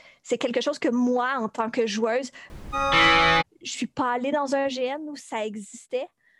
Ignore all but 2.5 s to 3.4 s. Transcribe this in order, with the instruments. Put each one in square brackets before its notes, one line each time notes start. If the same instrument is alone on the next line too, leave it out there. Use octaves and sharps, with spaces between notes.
[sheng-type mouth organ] C#4 D#6
[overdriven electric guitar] E3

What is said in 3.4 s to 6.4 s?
je suis pas allée dans un GN où ça existait.